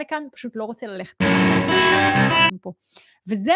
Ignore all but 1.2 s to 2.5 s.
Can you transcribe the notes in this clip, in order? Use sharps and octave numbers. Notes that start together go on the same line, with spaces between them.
F#2 A2
E4 F#4
D4 G5
C2
E4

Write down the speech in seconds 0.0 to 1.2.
לכאן פשוט לא רוצה ללכת